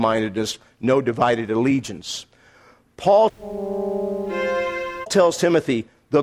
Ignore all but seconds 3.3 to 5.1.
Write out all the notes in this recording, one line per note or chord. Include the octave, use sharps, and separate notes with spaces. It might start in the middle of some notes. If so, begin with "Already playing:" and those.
G3 G#3
F4 C5